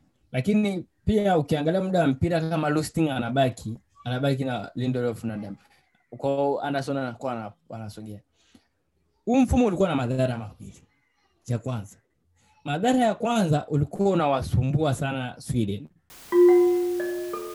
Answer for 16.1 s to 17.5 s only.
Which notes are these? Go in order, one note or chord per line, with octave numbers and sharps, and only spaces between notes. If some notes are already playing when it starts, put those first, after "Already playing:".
F4
F#5
D#5
A4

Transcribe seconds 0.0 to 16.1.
lakini pia ukiangalia muda wa mpira kama Lusting anabaki anabaki na Lindelof na Dam kwao, Anderson anakuwa anasogea. Huu mfumo ulikuwa na madhara mawili cha kwanza. Madhara ya kwanza ulikuwa unawasumbua sana Sweden.